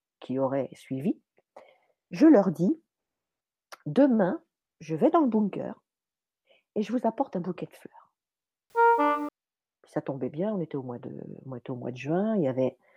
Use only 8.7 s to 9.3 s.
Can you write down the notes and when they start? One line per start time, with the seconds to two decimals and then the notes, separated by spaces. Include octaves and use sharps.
8.77 A#4
8.99 D4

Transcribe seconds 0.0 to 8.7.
qui auraient suivi, je leur dis demain, je vais dans le bunker et je vous apporte un bouquet de fleurs.